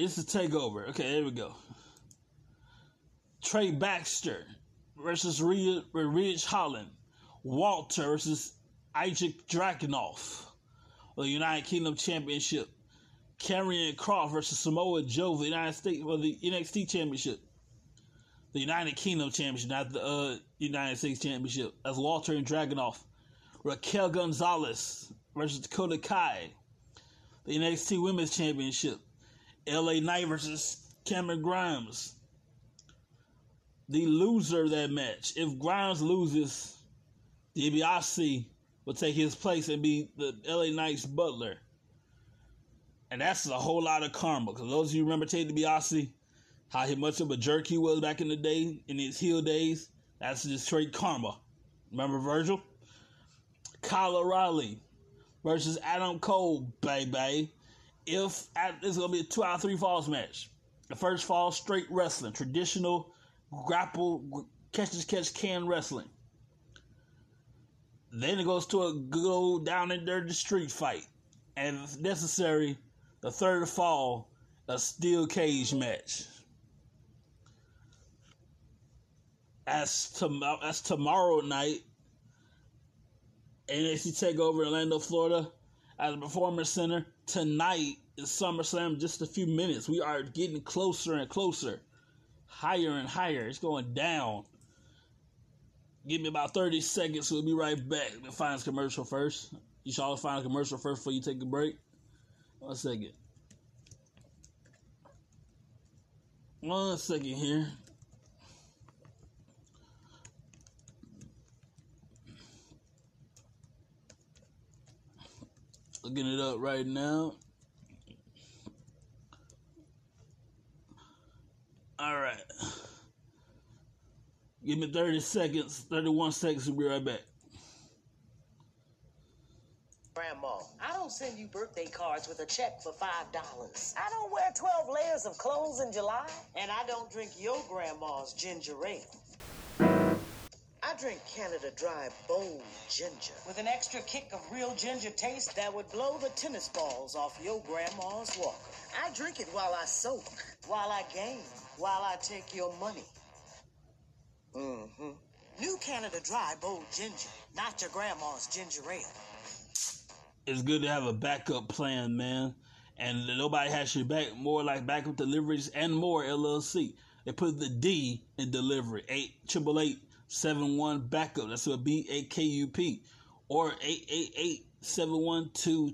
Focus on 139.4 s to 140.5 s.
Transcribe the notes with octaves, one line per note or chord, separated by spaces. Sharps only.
G#2 D#3 F#3 B3 E4